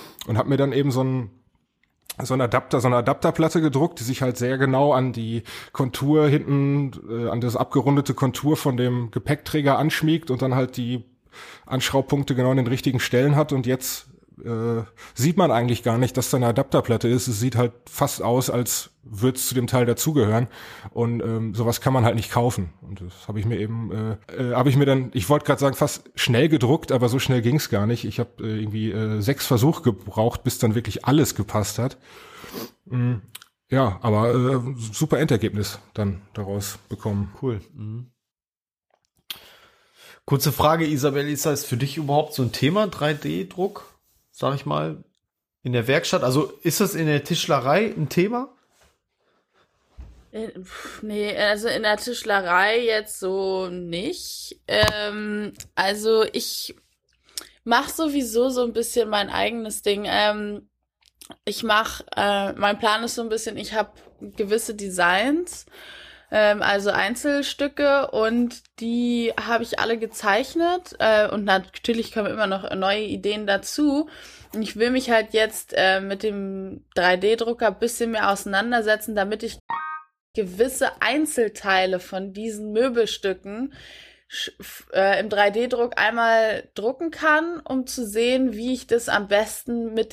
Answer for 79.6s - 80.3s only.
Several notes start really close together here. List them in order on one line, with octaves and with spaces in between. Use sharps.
A#5 C#6 D#6 G6